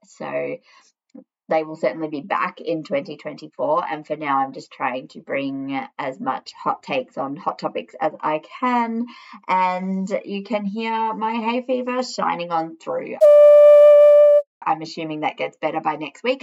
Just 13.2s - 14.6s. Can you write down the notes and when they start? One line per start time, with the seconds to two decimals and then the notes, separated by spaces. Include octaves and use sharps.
13.21 D#5
13.25 D5